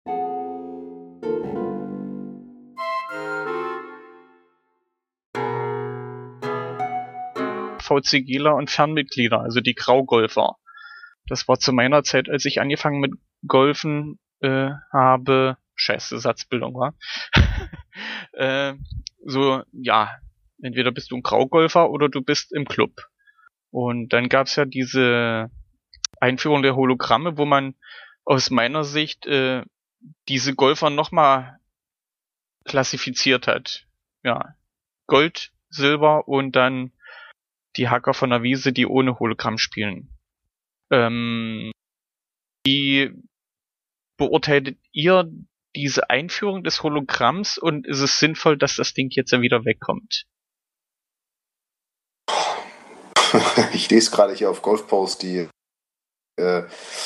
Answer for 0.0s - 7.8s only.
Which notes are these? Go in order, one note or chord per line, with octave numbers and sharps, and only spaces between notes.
F2 G#4 F#5 A5
D#2 F3 A4 A#4
C#2 F#2 G3
G1 F4 B4
E5 C6
D#3 D#4 G#4 C5 F6
C4 F4 F#4 A4
B2 G#4 A#4
B2 E3 F#3 B3 G#4
F#5
G#3 C4 F#4 A4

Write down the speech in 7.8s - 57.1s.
VCGler und Fernmitglieder, also die Graugolfer. Das war zu meiner Zeit, als ich angefangen mit Golfen äh, habe, scheiße Satzbildung war. äh, so, ja, entweder bist du ein Graugolfer oder du bist im Club. Und dann gab's ja diese Einführung der Hologramme, wo man aus meiner Sicht äh, diese Golfer nochmal klassifiziert hat. Ja. Gold, Silber und dann die Hacker von der Wiese, die ohne Hologramm spielen. Ähm, wie beurteilt ihr diese Einführung des Hologramms und ist es sinnvoll, dass das Ding jetzt wieder wegkommt? Ich lese gerade hier auf Golfpost die, äh,